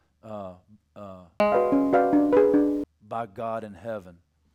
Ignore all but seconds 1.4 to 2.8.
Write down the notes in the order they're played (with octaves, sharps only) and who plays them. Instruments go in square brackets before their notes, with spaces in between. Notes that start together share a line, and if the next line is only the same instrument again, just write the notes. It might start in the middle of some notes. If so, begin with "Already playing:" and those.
Already playing: [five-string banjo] G#3
[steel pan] F#4 B4 D5 F5
C#4
F#4 B4 D5 F5
D4
G#4 B4
D4